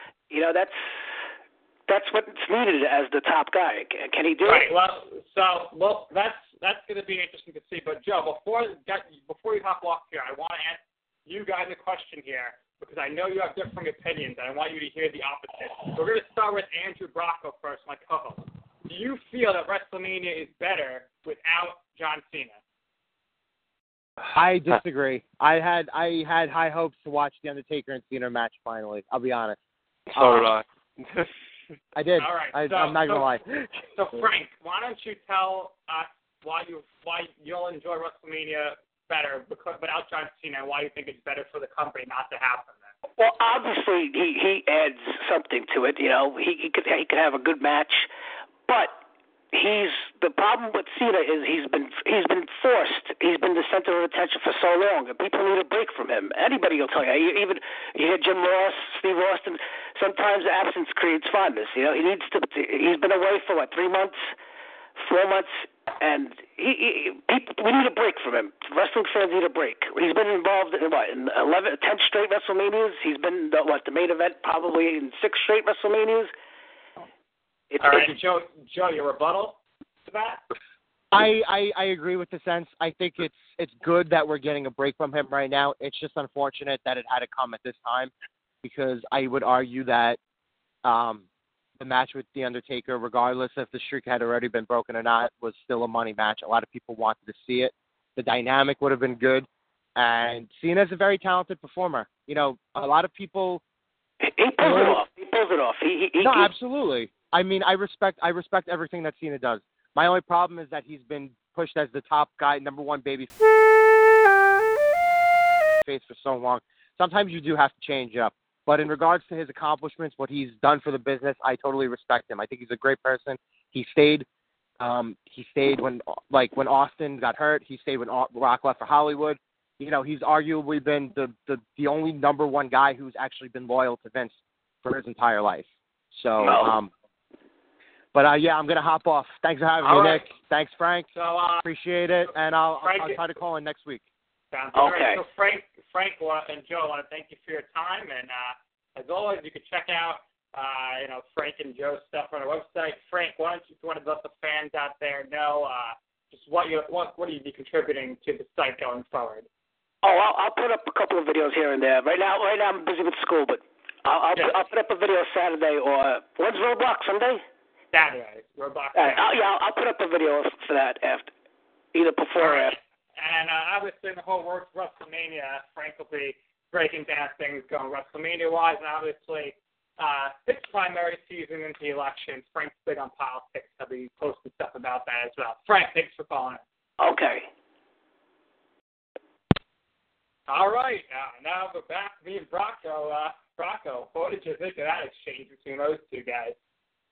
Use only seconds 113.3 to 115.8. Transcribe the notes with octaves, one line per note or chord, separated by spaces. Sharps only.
A4
G4
A4
D5
F5
D#5